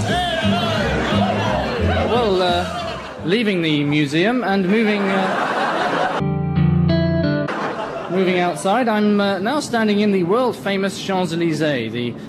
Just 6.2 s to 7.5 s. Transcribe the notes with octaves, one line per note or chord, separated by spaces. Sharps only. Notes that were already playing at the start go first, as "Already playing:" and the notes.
Already playing: F2 D3 G3 G4
F2 D3 F3
E4
D3 G3 D4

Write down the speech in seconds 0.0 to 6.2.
well, uh, leaving the museum and moving.